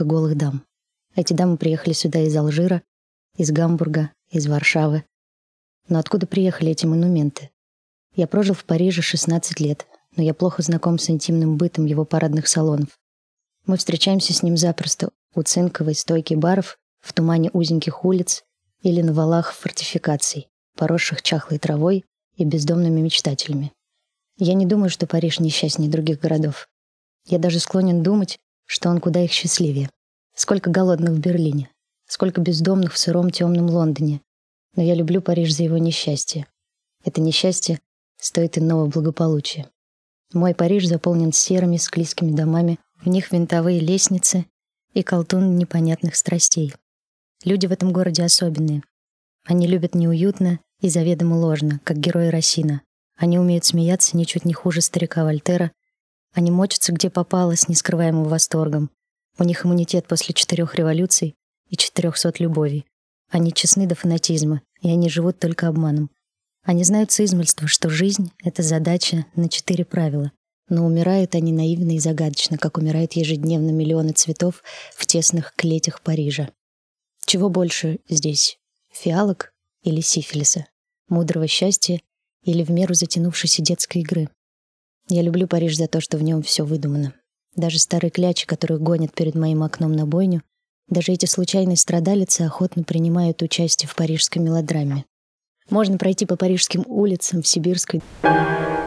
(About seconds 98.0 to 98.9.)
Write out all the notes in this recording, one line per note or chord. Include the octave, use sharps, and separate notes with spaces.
D#3 E3 G4 C#5 G#5 G6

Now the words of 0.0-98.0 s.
голых дам. Эти дамы приехали сюда из Алжира, из Гамбурга, из Варшавы. Но откуда приехали эти монументы? Я прожил в Париже 16 лет, но я плохо знаком с интимным бытом его парадных салонов. Мы встречаемся с ним запросто у цинковой стойки баров, в тумане узеньких улиц или на валах фортификаций, поросших чахлой травой и бездомными мечтателями. Я не думаю, что Париж несчастнее других городов. Я даже склонен думать, что он куда их счастливее. Сколько голодных в Берлине, сколько бездомных в сыром темном Лондоне. Но я люблю Париж за его несчастье. Это несчастье стоит иного благополучия. Мой Париж заполнен серыми склизкими домами, в них винтовые лестницы и колтун непонятных страстей. Люди в этом городе особенные. Они любят неуютно и заведомо ложно, как герои Росина. Они умеют смеяться ничуть не хуже старика Вольтера. Они мочатся где попало с нескрываемым восторгом. У них иммунитет после четырех революций и четырехсот любовей. Они честны до фанатизма, и они живут только обманом. Они знают с измольства, что жизнь— это задача на четыре правила. Но умирают они наивно и загадочно, как умирают ежедневно миллионы цветов в тесных клетях Парижа. Чего больше здесь? Фиалок или сифилиса? Мудрого счастья или в меру затянувшейся детской игры. Я люблю Париж за то, что в нем все выдумано. Даже старые клячи, которых гонят перед моим окном на бойню, даже эти случайные страдалицы охотно принимают участие в парижской мелодраме. Можно пройти по парижским улицам в сибирской